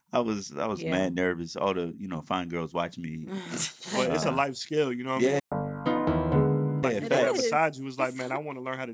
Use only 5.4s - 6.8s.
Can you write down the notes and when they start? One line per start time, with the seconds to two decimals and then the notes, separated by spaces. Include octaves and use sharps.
5.52 G1
5.86 B3 D#4 F4
6.07 D#2 E3
6.32 D3 G#3 B3